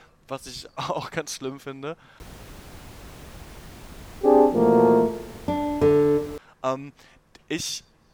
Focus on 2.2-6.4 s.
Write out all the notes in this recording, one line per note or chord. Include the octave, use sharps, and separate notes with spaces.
C4 D4 G4 G#4
B2 E3 F3 A3 A#3
D4
D3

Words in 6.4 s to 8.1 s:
Ähm, ich